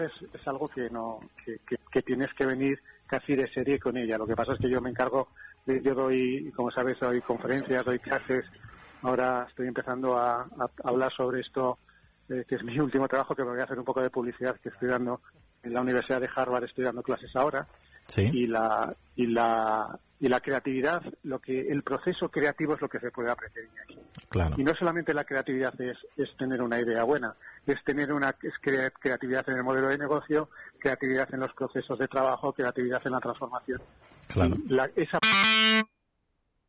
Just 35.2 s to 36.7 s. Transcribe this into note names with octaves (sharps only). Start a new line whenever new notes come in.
A3
G3
A3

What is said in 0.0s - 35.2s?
es, es algo que no que, tienes que venir casi de serie con ella. Lo que pasa es que yo me encargo, de, yo doy, como sabes, doy conferencias, doy clases. Ahora estoy empezando a, hablar sobre esto, eh, que es mi último trabajo, que me voy a hacer un poco de publicidad, que estoy dando en la Universidad de Harvard, estoy dando clases ahora. Y la y la y la creatividad, lo que el proceso creativo es lo que se puede aprender aquí. Claro. Y no solamente la creatividad es, es tener una idea buena, es tener una es creatividad en el modelo de negocio, creatividad en los procesos de trabajo, creatividad en la transformación. Claro. esa